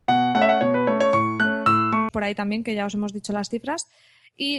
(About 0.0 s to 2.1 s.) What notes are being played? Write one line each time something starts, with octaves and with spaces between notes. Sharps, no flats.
B2 F#5
A3 C#4 F#5
E5
F#5
B2 C#5
B4
A3 C#4 C#5
C#5
A2 C#6
A3 C#4 F#6
A2 E6
A3 C#6